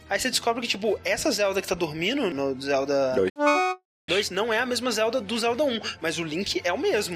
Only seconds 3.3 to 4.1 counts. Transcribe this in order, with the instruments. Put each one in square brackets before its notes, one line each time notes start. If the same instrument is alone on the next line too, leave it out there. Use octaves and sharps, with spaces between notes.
[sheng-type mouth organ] D4
C#6 D#6
F#4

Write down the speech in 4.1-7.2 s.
2 não é a mesma Zelda do Zelda 1, mas o Link é o mesmo.